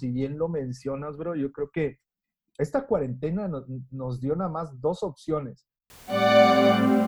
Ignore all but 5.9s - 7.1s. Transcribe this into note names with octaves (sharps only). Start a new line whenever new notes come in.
A2 G3 C4 D5 F#5